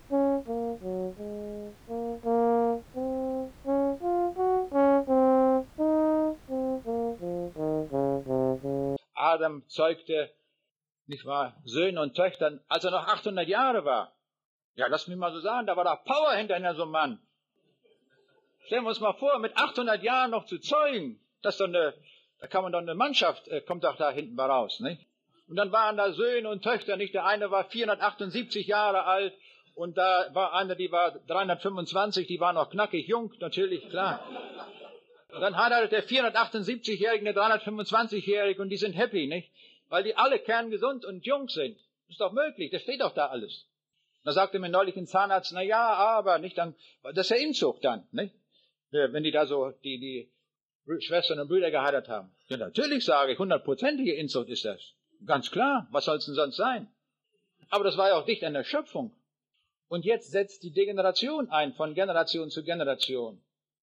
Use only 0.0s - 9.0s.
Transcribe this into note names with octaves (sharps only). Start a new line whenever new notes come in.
C#4
A#3
F#3
G#3
A#3
A#3
C4
C#4
F4
F#4
C#4
C4
D#4
C4
A#3
F3
D#3
C#3
C3
C#3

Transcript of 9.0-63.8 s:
Adam zeugte, nicht wahr, Söhne und Töchter, als er noch 800 Jahre war. Ja, lass mich mal so sagen, da war da Power hinter so einem Mann. Stellen wir uns mal vor, mit 800 Jahren noch zu zeugen, das ist doch eine, da kann man doch eine Mannschaft, äh, kommt doch da hinten mal raus, nicht? Und dann waren da Söhne und Töchter, nicht? Der eine war 478 Jahre alt und da war eine, die war 325, die war noch knackig jung, natürlich, klar. Und dann heiratet der 478-Jährige eine 325-Jährige und die sind happy, nicht? Weil die alle kerngesund und jung sind. Ist doch möglich, das steht doch da alles. Da sagte mir neulich ein Zahnarzt, na ja, aber nicht dann, das ist ja Inzucht dann, nicht? Wenn die da so, die, die Schwestern und Brüder geheiratet haben. Ja, natürlich sage ich, hundertprozentige Inzucht ist das. Ganz klar, was soll es denn sonst sein? Aber das war ja auch dicht an der Schöpfung. Und jetzt setzt die Degeneration ein, von Generation zu Generation.